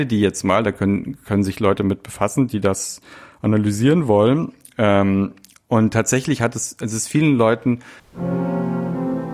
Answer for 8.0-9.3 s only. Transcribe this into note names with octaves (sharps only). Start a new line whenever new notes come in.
C3 F3 A#3 C#4
E3 A3 C4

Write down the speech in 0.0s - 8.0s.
die jetzt mal, da können, können sich Leute mit befassen, die das analysieren wollen. Ähm, und tatsächlich hat es, es ist vielen Leuten